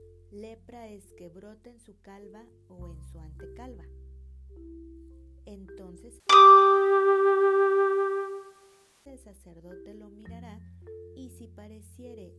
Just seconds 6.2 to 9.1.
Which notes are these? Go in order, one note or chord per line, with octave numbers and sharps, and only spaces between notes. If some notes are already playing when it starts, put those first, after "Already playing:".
G4 D6 D#6